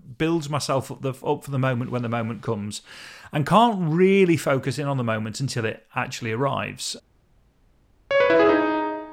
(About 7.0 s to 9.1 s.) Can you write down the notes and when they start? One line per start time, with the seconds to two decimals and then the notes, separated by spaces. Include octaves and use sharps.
8.11 C#5
8.20 B4
8.30 E4
8.39 G#4
8.49 D#4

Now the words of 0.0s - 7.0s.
builds myself up the up for the moment when the moment comes, and can't really focus in on the moment until it actually arrives.